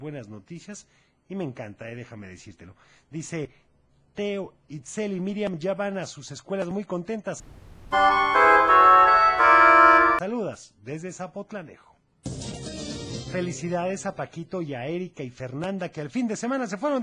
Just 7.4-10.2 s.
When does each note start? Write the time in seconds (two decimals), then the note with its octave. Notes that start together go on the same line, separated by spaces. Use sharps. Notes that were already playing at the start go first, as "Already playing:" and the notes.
7.92 G3 D4 C6
8.10 C#6
8.34 E4 G#4 B4 C5
8.68 F#4 A4 C#5
9.07 E5 F#5
9.39 E4 F4 A#4 D5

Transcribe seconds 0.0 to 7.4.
buenas noticias y me encanta, eh, déjame decírtelo. Dice, Teo, Itzel y Miriam ya van a sus escuelas muy contentas.